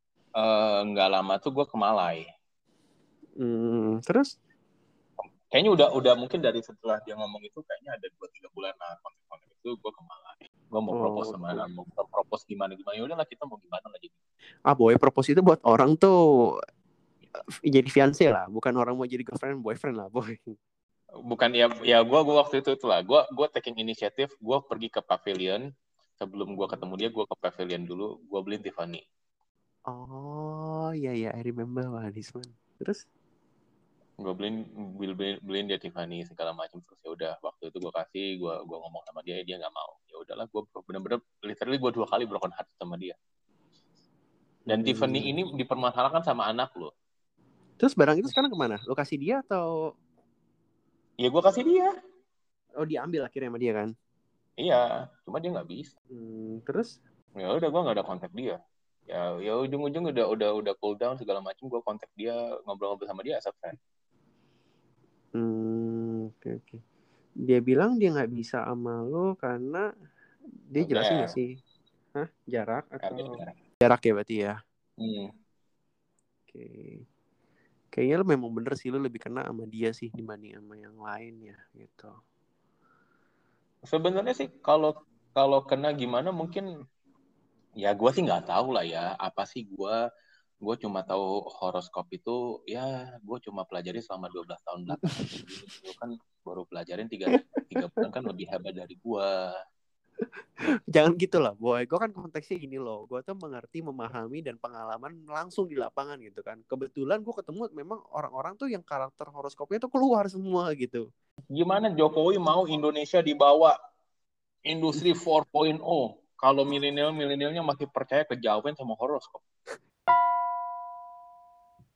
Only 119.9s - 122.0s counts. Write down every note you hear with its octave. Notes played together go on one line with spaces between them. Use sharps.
F5 B5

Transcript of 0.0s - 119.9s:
eh, nggak lama tuh gue ke Malai. Hmm, terus? Kayaknya udah udah mungkin dari setelah dia ngomong itu kayaknya ada dua tiga bulan lah kontak-kontak itu gue ke Malai gue mau Oh, propose sama mau propose gimana gimana ya udahlah kita mau gimana lah jadi ah boy propose itu buat orang tuh eh, jadi fiancé lah, bukan orang mau jadi girlfriend boyfriend lah boy. bukan ya ya gue gue waktu itu itulah gue gue taking inisiatif gue pergi ke pavilion sebelum gue ketemu dia gue ke pavilion dulu gue beliin Tiffany Oh iya iya I remember wah this one. Terus gue beliin beli- beli- beliin dia Tiffany segala macam terus ya udah waktu itu gue kasih gue gue ngomong sama dia dia nggak mau. Ya udahlah gue bener-bener literally gue dua kali broken heart sama dia. Dan Hmm. Tiffany ini dipermasalahkan sama anak lo terus barang itu sekarang ke mana? Lokasi dia atau? Ya gue kasih dia. Oh diambil akhirnya sama dia kan? iya cuma dia nggak bisa. Hmm, terus? Ya udah gue nggak ada kontak dia. Ya ya ujung-ujung udah udah udah cool down segala macam gue kontak dia ngobrol-ngobrol sama dia as a friend Hmm, oke oke. Dia bilang dia nggak bisa sama lo karena dia jelasin nggak sih? Hah? Jarak atau LDR. jarak ya berarti ya? Hmm. Oke. Kayaknya lo memang bener sih lo lebih kena sama dia sih dibanding sama yang lain ya gitu. Sebenarnya sih kalau kalau kena gimana mungkin ya gue sih nggak tahu lah ya apa sih gue gue cuma tahu horoskop itu ya gue cuma pelajari selama 12 tahun belakangan gue kan baru pelajarin tiga tiga bulan kan lebih hebat dari gue Jangan gitu lah, boy. Gue kan konteksnya gini loh. Gue tuh mengerti, memahami dan pengalaman langsung di lapangan gitu kan. Kebetulan gue ketemu memang orang-orang tuh yang karakter horoskopnya tuh keluar semua gitu. gimana Jokowi mau Indonesia dibawa industri 4.0 kalau milenial milenialnya masih percaya kejawen sama horoskop.